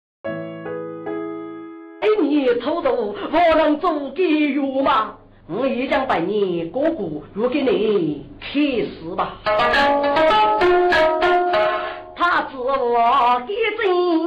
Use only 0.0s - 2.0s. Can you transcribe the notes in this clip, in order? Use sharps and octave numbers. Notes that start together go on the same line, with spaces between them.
A2 E3 C#5 E5
G#4 B4
E4 G#4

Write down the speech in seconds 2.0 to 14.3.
你偷渡，我能做给月吗？我已经把你哥哥约给你开始吧。他自我的真